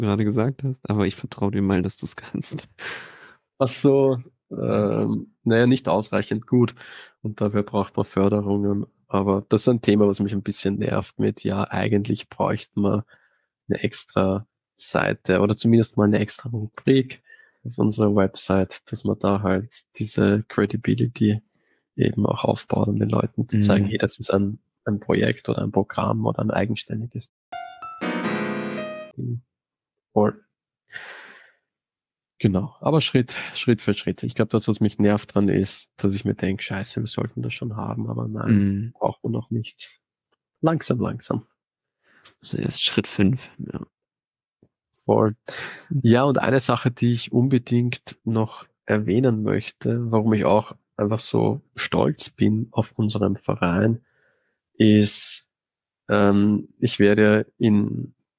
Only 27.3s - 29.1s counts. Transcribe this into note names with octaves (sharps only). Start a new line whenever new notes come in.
F5 F#5
E6
F3 F#3 A#3 B3 D4 D#4
A2 D3 F3 G#3 A3 B3
D#5